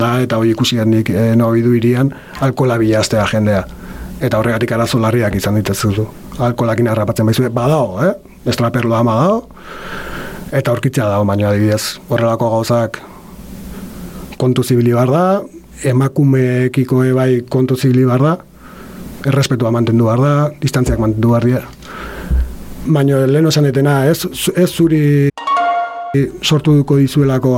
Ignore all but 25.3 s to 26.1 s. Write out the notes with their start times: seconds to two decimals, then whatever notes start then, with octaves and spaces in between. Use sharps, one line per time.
25.38 A#5
25.47 C#6
25.57 F5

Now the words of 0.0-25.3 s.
da, eta hori ikusi gendik e, du irian, alkola bilaztea jendea. Eta horregatik arazo larriak izan ditezuzu. Alkolakin harrapatzen baizu, badao, eh? Estraperloa ama dao, eta aurkitzea dago, baina adibidez, horrelako gauzak kontu zibili bar da, emakumeekiko bai kontu zibili bar da, errespetua mantendu behar da, distantziak mantendu behar dira. Baina lehen esan etena, ez, ez zuri